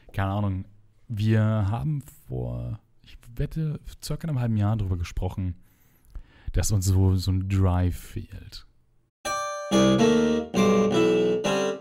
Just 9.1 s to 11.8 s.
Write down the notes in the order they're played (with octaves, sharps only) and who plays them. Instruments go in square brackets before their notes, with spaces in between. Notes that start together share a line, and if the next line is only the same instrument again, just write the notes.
[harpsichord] D5 G5
C2 G#4 D5
D#2 A3 A#3
B1 G2 C5 D6
B1 E3 E4
D3 G3 C4 C#4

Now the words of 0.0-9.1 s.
Keine Ahnung. Wir haben vor, ich wette, circa einem halben Jahr darüber gesprochen, dass uns so, so ein Drive fehlt.